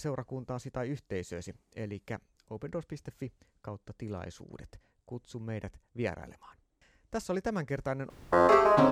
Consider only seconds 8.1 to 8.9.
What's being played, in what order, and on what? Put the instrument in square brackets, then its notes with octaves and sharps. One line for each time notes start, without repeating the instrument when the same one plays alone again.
[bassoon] F2
[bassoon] A3 [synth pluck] G4 G#4
[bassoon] G#3
[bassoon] G#2 [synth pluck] D3 C4 C#4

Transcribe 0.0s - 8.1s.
seurakuntaasi tai yhteisöösi, eli opendoors.fi kautta tilaisuudet. Kutsu meidät vierailemaan. Tässä oli tämänkertainen